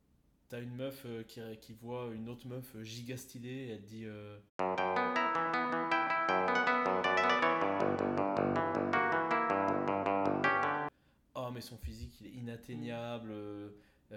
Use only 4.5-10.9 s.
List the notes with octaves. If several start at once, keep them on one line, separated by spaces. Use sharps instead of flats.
F#2
F#2 G5
B3
E4 A#5
E3
B3
E3
E4 G5
E4
F#2 G5
B3
F#5
B3 E5
F#2
F#2 D5
E5
B3
D5
E3 C#5
G2
G1
G1
G2
G1
E3
G1
A#3 F#4
E3
A#3 E4
G2
G1
G2
G2
G1
C#4 G4
D3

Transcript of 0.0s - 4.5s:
t'as une meuf euh, qui, qui voit une autre meuf giga stylée, et elle dit